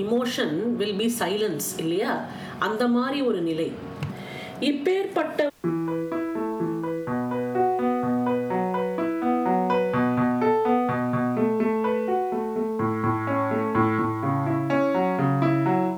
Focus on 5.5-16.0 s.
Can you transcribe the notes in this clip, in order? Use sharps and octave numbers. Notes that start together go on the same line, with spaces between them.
E3
B4
E4
A3
E3
B4
B2
B4
F#4
B3
B2
B4
F#3
B4
E4
B3
F#3
B4
B2
B2
A4
B3
B2
B2
A3
A3
B4
F#4
A3
A3
A2
A2
C#4
A3
A2
A2
C#3
E4
C#4
F#3
C#3
E4
F#3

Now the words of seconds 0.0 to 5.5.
emotion will be silence இல்லையா? அந்த மாதிரி ஒரு நிலை. இப்பேற்பட்ட